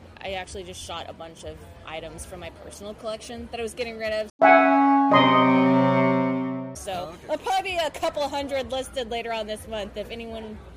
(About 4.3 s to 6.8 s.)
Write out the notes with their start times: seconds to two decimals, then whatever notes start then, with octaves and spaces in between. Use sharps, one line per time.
4.42 C#4 E5 F#5 G#5
5.12 C3 F#3 D#5 C6 D#6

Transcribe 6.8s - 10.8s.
So Oh, okay. there'll probably be a couple hundred listed later on this month if anyone